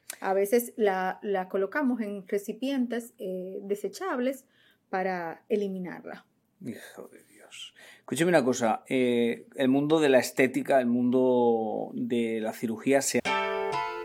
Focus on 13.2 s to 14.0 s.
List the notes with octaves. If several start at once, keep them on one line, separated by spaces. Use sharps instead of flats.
G3 G4 A4 E5
F4 A4 B4